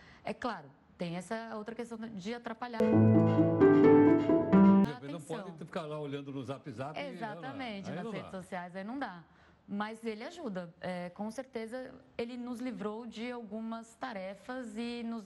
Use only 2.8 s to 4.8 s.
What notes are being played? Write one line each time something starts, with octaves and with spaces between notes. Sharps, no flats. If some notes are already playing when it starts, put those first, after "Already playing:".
Already playing: A3 B4
A2
E3
E3
D3 G4
D3 A4
E4
E4
G3